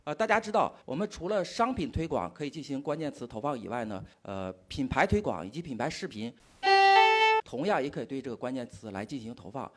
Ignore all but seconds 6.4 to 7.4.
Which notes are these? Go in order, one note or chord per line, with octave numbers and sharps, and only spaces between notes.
G4
A4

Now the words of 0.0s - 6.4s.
呃，大家知道，我们除了商品推广可以进行关键词投放以外呢，呃，品牌推广以及品牌视频。